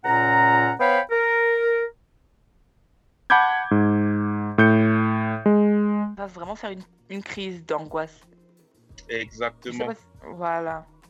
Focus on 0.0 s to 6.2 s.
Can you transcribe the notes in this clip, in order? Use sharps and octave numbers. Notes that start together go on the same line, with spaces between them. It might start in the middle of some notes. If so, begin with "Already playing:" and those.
C#2 A#2 C#4 F#5 A#5
B3 C5 C#5 F5 G5 B5
A#4
F#5 A5 B5 D6 G6 G#6
G#2
A2 G6 C#7
G#3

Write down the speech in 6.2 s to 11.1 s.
va vraiment faire une, une crise d'angoisse. Exactement. si- Voilà.